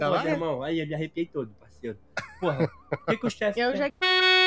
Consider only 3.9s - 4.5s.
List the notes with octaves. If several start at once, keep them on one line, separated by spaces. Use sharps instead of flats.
F#4
F#4